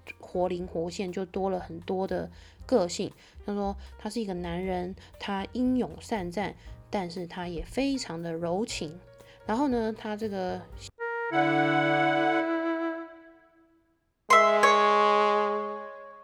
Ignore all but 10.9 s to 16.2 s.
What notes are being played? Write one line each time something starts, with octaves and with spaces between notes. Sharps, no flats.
A#4
D3 E4 F#5
G#3 E5 C6
C#5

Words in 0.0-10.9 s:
活灵活现，就多了很多的个性。他说他是一个男人，他英勇善战，但是他也非常的柔情。然后呢，他这个